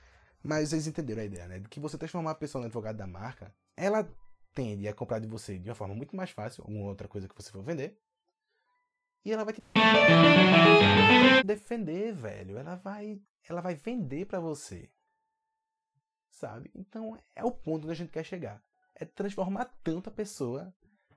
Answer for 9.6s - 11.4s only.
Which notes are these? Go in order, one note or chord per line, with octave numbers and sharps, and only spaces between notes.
A3
D5
E3
D4
F#3
E3
G#4
G2
A4
B3
C4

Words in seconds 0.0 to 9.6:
Mas vocês entenderam a ideia, né? De que você transformar a pessoa no advogado da marca, ela tende a comprar de você de uma forma muito mais fácil, alguma outra coisa que você for vender. E ela vai te